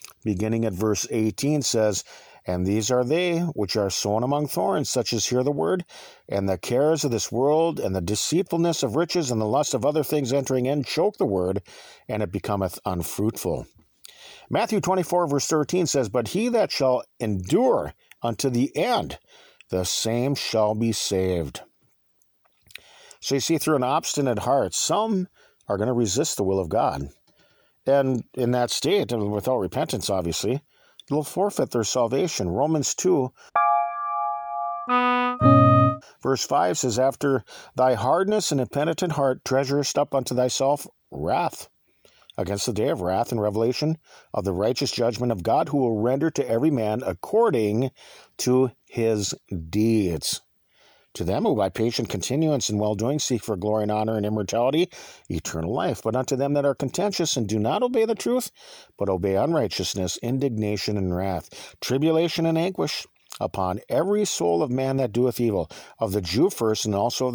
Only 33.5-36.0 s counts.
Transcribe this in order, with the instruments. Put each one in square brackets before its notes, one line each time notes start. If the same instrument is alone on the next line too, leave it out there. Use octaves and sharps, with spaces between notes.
[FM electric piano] F5 G#5 D6
[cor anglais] B3 [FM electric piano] D#6
[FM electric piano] G#2 B2 C#4 [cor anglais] D#5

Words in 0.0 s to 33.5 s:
beginning at verse 18, says, and these are they which are sown among thorns, such as hear the word, and the cares of this world, and the deceitfulness of riches, and the lust of other things entering in choke the word, and it becometh unfruitful. Matthew 24, verse 13 says, But he that shall endure unto the end, the same shall be saved. So you see, through an obstinate heart, some are going to resist the will of God. And in that state, without repentance, obviously, will forfeit their salvation. Romans 2,